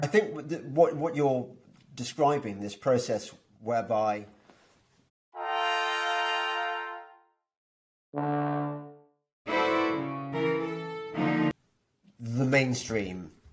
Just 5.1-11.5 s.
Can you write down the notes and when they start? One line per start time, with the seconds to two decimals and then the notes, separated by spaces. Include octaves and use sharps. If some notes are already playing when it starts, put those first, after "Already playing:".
5.35 F4 A4 D#5 F5 G5 A#5
8.15 D3
9.48 E4 F#4 A4 B4 C5 D5
9.88 C#3
10.33 E3 A#4
10.62 A4
11.14 D3 F3 A#3 D#4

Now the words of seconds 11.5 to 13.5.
the mainstream